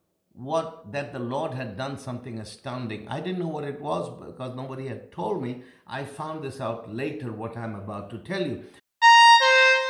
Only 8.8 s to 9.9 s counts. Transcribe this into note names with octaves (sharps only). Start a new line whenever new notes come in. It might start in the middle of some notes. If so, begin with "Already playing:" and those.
A#5
C5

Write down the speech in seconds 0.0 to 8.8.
what that the Lord had done something astounding. I didn't know what it was because nobody had told me. I found this out later, what I'm about to tell you.